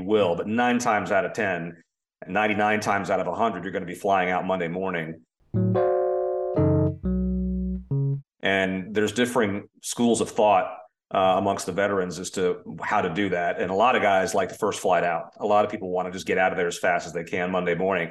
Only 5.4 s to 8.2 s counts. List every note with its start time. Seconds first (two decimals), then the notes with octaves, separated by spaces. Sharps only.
5.54 A2 F#3
5.75 F#4 C5 D5 F5
6.56 F#2 C#3 E3 D#4 A4 D#5
7.04 B1 F#3
7.91 C#3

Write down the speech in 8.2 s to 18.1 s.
And there's differing schools of thought uh, amongst the veterans as to how to do that. And a lot of guys like the first flight out. A lot of people want to just get out of there as fast as they can Monday morning.